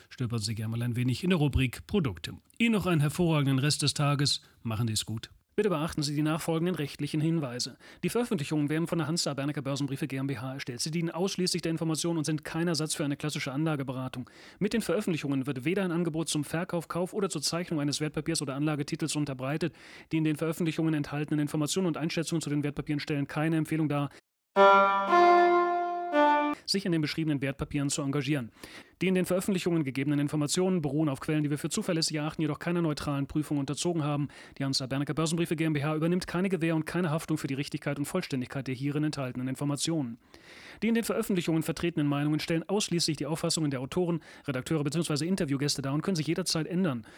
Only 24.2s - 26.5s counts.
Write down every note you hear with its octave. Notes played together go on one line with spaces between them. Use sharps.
G3
F4
D4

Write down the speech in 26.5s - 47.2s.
sich in den beschriebenen Wertpapieren zu engagieren. Die in den Veröffentlichungen gegebenen Informationen beruhen auf Quellen, die wir für zuverlässig erachten, jedoch keiner neutralen Prüfung unterzogen haben. Die Hansa Bernecker Börsenbriefe GmbH übernimmt keine Gewähr und keine Haftung für die Richtigkeit Richtigkeit und Vollständigkeit der hierin enthaltenen Informationen. Die in den Veröffentlichungen vertretenen Meinungen stellen ausschließlich die Auffassungen der Autoren, Redakteure bzw. Interviewgäste dar und können sich jederzeit ändern.